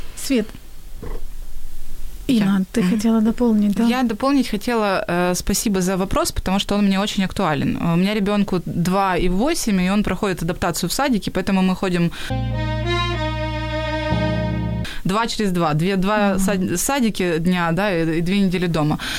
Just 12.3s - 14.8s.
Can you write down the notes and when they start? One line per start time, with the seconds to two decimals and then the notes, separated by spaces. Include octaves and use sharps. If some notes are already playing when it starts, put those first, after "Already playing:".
Already playing: A#1 A#2 G#3 C4
12.54 D#4
12.86 F4
13.17 D#4
14.10 C2 A#2 F3 G#3